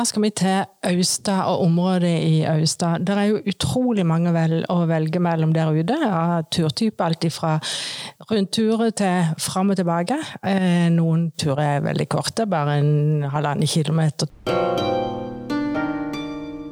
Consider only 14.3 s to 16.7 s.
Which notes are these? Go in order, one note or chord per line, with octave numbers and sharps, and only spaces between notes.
B2 F3 F#3 G5
G#2 G5
D4
D#3 A#4
D6